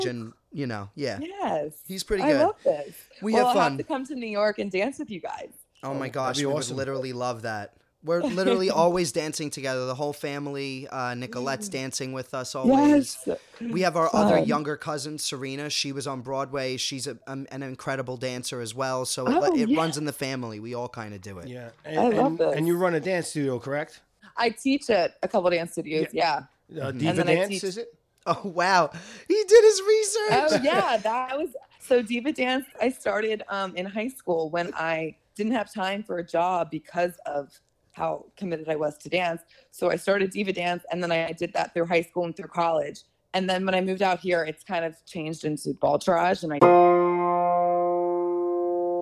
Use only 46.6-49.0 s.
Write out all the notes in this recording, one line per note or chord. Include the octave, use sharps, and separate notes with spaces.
F3 C6 D#6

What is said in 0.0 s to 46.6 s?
And you know, yeah. Yes. He's pretty good. I love this. We well, have I'll fun. have to come to New York and dance with you guys. Oh my gosh, we awesome. would literally love that. We're literally always dancing together. The whole family. Uh, Nicolette's dancing with us always. Yes. We have our other younger cousin, Serena. She was on Broadway. She's a, um, an incredible dancer as well. So it, Oh, it yeah. runs in the family. We all kind of do it. Yeah, I and, love and, this. and you run a dance studio, correct? I teach at a couple dance studios. Yeah. Uh, Mm-hmm. Diva then Dance, teach- is it? Oh wow, he did his research. Oh yeah, that was so diva dance. I started um, in high school when I didn't have time for a job because of how committed I was to dance. So I started diva dance, and then I did that through high school and through college. And then when I moved out here, it's kind of changed into Baldtourage, and I